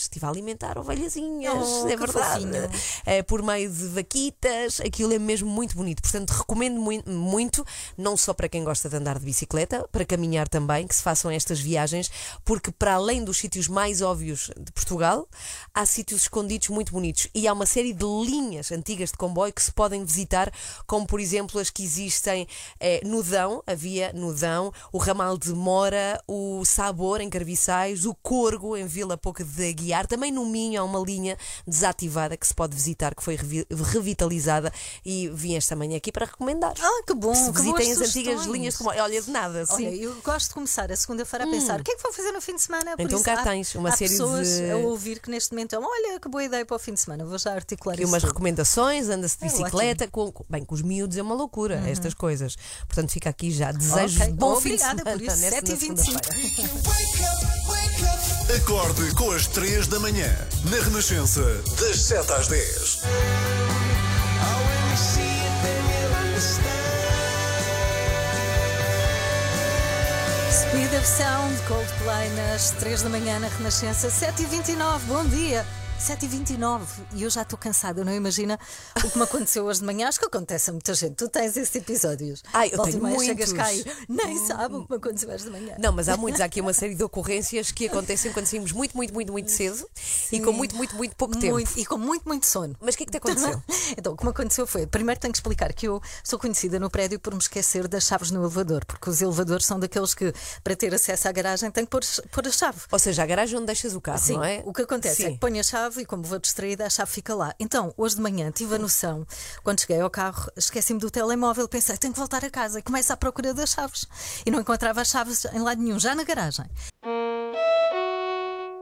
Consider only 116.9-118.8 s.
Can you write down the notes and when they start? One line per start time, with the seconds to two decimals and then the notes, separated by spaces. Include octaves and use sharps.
117.04 A#3
117.55 E5
117.93 F#4